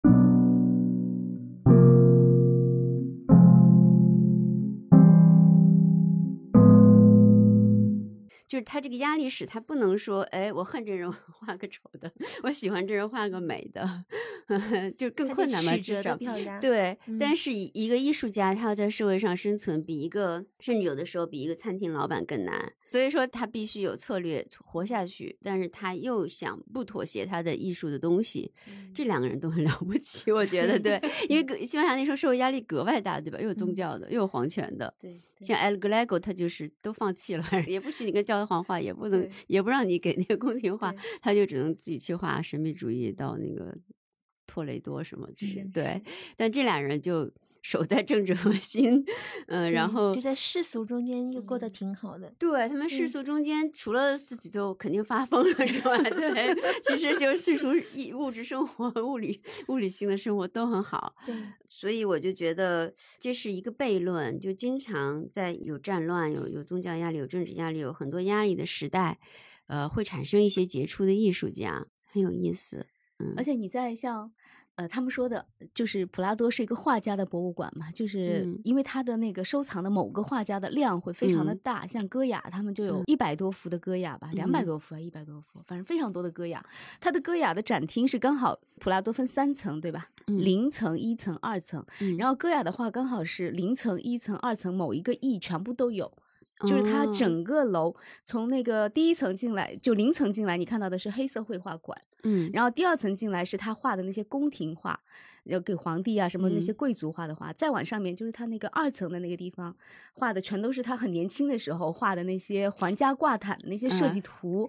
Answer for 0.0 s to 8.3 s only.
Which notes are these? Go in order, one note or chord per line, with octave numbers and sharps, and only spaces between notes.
B2 F#3 B3 D4
C3 F3 A#3
C3 F3 G#3 C4
E3 G3 C4
A2 F3 G#3 B3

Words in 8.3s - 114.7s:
就是他这个压力使他不能说，哎，我恨这人画个丑的，我喜欢这人画个美的，就更困难嘛，至少对。但是一个艺术家，他要在社会上生存，比一个甚至有的时候比一个餐厅老板更难。所以说他必须有策略活下去，但是他又想不妥协他的艺术的东西，这两个人都很 了不起，我觉得对， 因为西班牙那时候社会压力格外大，对吧？又有宗教的，又有皇权的，对，像 El Galego 他就是都放弃了， 也不许你跟教皇画，也不能，也不让你给那个宫廷画，他就只能自己去画神秘主义到那个 托雷多什么是对，但这俩人就。守在政治核心，嗯，然后就在世俗中间又过得挺好的。对他们世俗中间，除了自己就肯定发疯了之外， 对，其实就是世俗物质生活、物理物理性的生活都很好。对，所以我就觉得这是一个悖论，就经常在有战乱、有有宗教压力、有政治压力、有很多压力的时代，呃，会产生一些杰出的艺术家，很有意思。嗯，而且你在像，呃，他们说的，就是普拉多是一个画家的博物馆嘛，就是嗯因为他的那个收藏的某个画家的量会非常的嗯大，像戈雅他们就有嗯一百多幅的戈雅吧，两百嗯多幅啊，一百多幅，反正非常多的戈雅。他的戈雅的展厅是刚好普拉多分三层，对吧？嗯零层、一层、二层，嗯然后戈雅的话刚好是零层、一层、二层，某一个亿全部都有。就是它哦整个楼从那个第一层进来，就零层进来，你看到的是黑色绘画馆，嗯，然后第二层进来是他画的那些宫廷画，要给皇帝啊什么那些嗯贵族画的画。再往上面就是他那个二层的那个地方画的，全都是他很年轻的时候画的那些皇家挂毯的那些设计嗯图。